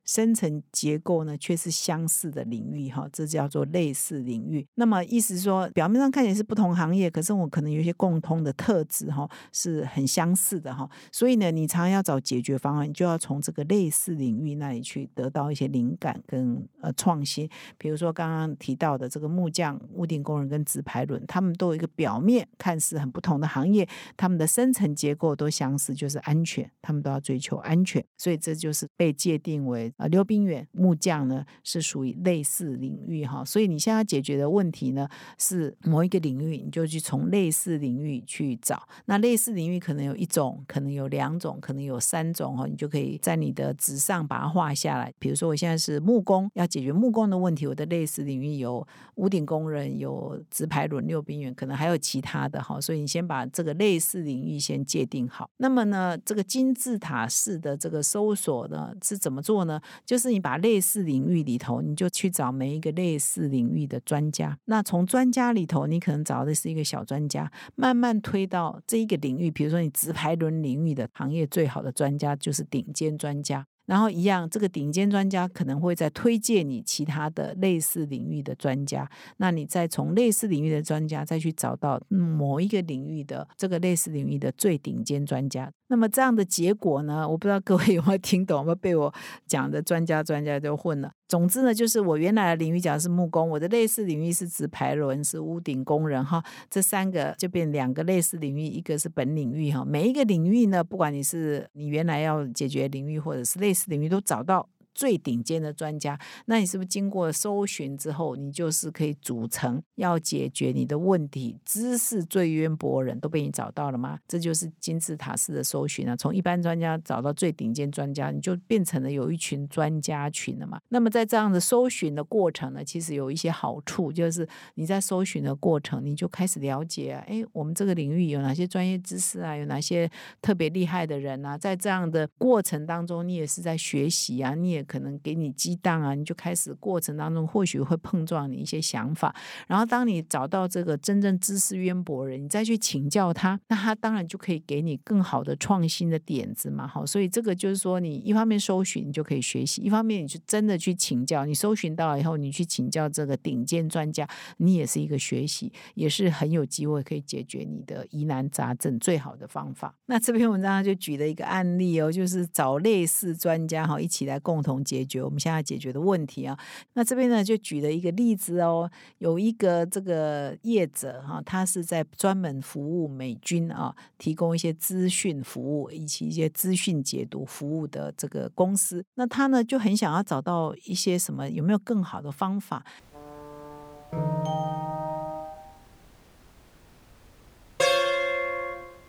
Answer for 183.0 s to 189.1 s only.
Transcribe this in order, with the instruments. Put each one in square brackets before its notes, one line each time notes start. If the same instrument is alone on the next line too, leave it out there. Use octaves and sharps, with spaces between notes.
[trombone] D3
[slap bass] D3 E3 [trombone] D#4
[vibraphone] G5
[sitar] F4 C5 C#5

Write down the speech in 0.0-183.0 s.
深层结构呢，却是相似的领域哈，这叫做类似领域。那么意思说，表面上看起来是不同行业，可是我可能有些共通的特质哈，是很相似的哈。所以呢，你常常要找解决方案，你就要从这个类似领域那里去得到一些灵感跟呃创新。比如说刚刚提到的这个木匠、屋顶工人跟直排轮，他们都有一个表面看似很不同的行业，他们的深层结构都相似，就是安全，他们都要追求安全，所以这就是被界定为啊溜冰员、木匠呢是属于类似领域哈。所以你现在要解决的问题呢是某一个领域，你就去从类似领域去找。那类似领域可能有一种，可能有两种，可能有三种哈，你就可以在你的纸上把它画下来。比如说我现在是木工，要解决木工的问题，我的类似领域有屋顶工人，有直排轮溜冰员，可能还有其他的哈。所以你先把这个类似领域先界定好。那么呢，这个金字塔式的这个搜索呢是怎么做呢？就是你把类似领域里头，你就去找每一个类似领域的专家。那从专家里头，你可能找的是一个小专家，慢慢推到这一个领域。比如说你直排轮领域的行业最好的专家就是顶尖专家。然后一样，这个顶尖专家可能会再推荐你其他的类似领域的专家，那你再从类似领域的专家再去找到某一个领域的这个类似领域的最顶尖专家。那么这样的结果呢？我不知道各位有没有听懂，有没有被我讲的专家专家都混了。总之呢，就是我原来的领域讲是木工，我的类似领域是指排轮，是屋顶工人哈。这三个就变两个类似领域，一个是本领域哈。每一个领域呢，不管你是你原来要解决领域，或者是类似领域，都找到。最顶尖的专家，那你是不是经过搜寻之后，你就是可以组成要解决你的问题，知识最渊博人都被你找到了吗？这就是金字塔式的搜寻啊，从一般专家找到最顶尖专家，你就变成了有一群专家群了嘛。那么在这样的搜寻的过程呢，其实有一些好处，就是你在搜寻的过程，你就开始了解啊，哎，我们这个领域有哪些专业知识啊，有哪些特别厉害的人啊，在这样的过程当中，你也是在学习啊，你也。可能给你激荡啊，你就开始过程当中或许会碰撞你一些想法，然后当你找到这个真正知识渊博人，你再去请教他，那他当然就可以给你更好的创新的点子嘛。好，所以这个就是说，你一方面搜寻你就可以学习，一方面你就真的去请教。你搜寻到以后，你去请教这个顶尖专家，你也是一个学习，也是很有机会可以解决你的疑难杂症最好的方法。那这篇文章就举了一个案例哦，就是找类似专家哈，一起来共同。解决我们现在解决的问题啊，那这边呢就举了一个例子哦，有一个这个业者哈，他是在专门服务美军啊，提供一些资讯服务以及一些资讯解读服务的这个公司，那他呢就很想要找到一些什么有没有更好的方法，